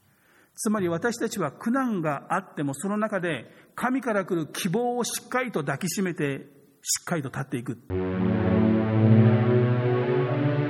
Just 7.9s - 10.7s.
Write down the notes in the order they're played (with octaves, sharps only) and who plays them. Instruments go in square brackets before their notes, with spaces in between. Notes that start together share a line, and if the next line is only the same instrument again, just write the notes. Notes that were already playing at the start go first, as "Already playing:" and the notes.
Already playing: [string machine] F#2
A2
B2
B2
C#3
D3